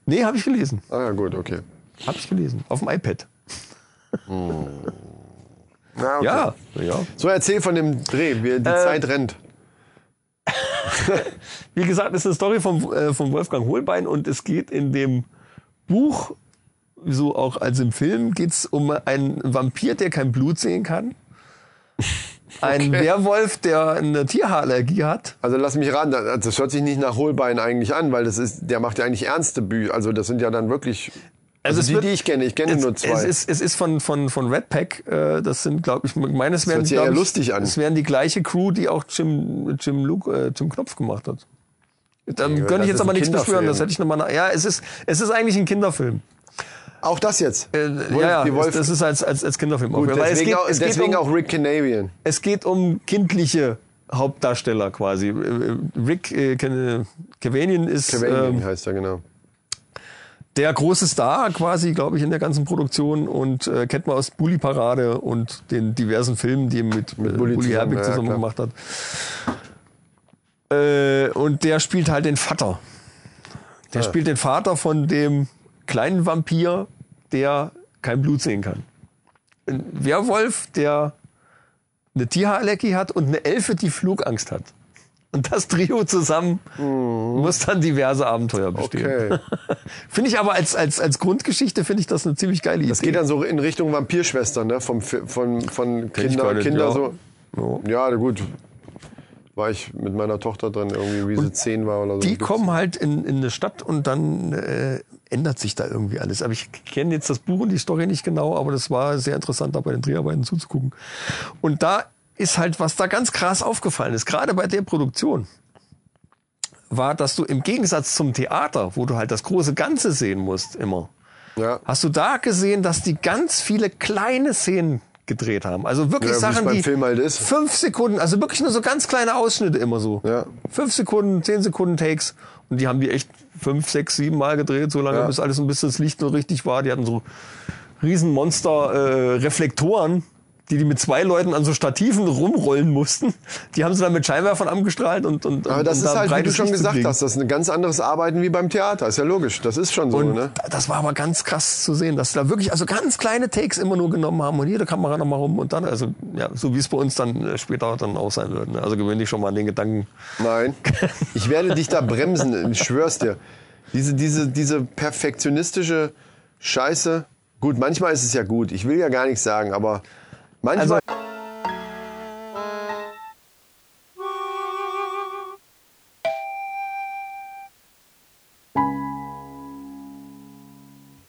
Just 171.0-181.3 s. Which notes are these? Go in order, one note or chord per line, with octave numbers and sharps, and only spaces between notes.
C#3 A3 A#3 C#5 A5 A#5 F6
B1 A#5 G#6
G#3 E6
A5 A#6
F#4 G4 C#6 D6
E5 G5
C#2 G#5 B5